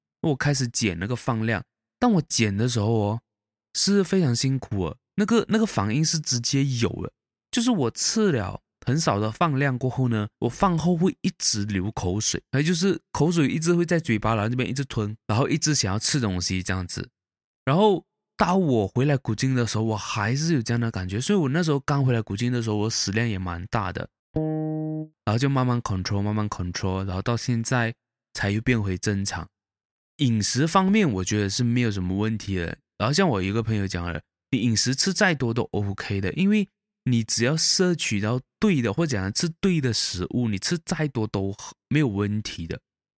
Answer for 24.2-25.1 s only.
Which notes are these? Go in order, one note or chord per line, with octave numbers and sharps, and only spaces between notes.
D#3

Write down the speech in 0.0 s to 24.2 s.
我开始减那个饭量，当我减的时候哦，是非常辛苦哦，那个那个反应是直接有了，就是我吃了很少的放量过后呢，我饭后会一直流口水，还有就是口水一直会在嘴巴然后这边一直吞，然后一直想要吃东西这样子，然后当我回来古晋的时候，我还是有这样的感觉，所以我那时候刚回来古晋的时候，我食量也蛮大的。